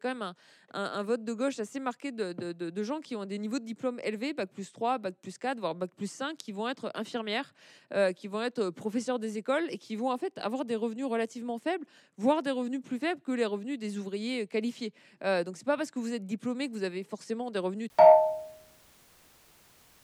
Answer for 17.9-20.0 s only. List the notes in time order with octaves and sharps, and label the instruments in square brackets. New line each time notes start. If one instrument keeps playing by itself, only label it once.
[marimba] D#5 F5 A5 A#5